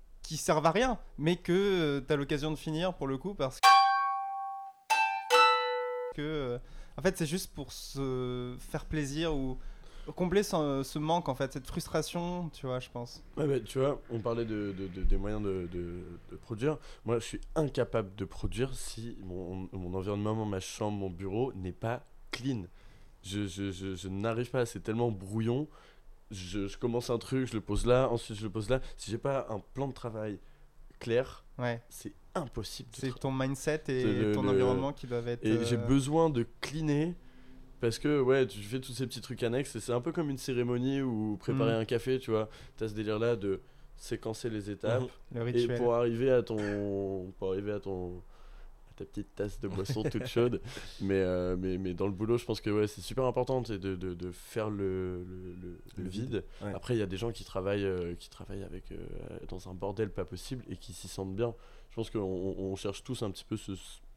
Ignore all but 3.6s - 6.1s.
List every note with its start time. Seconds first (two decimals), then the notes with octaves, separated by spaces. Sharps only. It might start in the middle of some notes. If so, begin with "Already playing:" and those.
3.63 G5 C#6 G6
4.90 G5 A5
5.30 B4 A5 E6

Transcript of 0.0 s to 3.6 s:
qui servent à rien, mais que tu as l'occasion de finir pour le coup parce